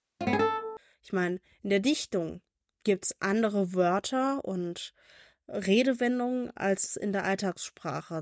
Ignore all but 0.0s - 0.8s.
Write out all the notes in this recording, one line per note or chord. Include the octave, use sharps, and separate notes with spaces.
F4
B3
G#4
A4